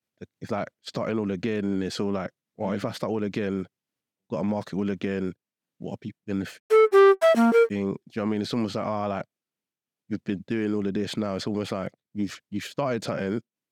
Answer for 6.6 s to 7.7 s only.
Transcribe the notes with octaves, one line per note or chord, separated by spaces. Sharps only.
A4
G4
E5
A#3
A#4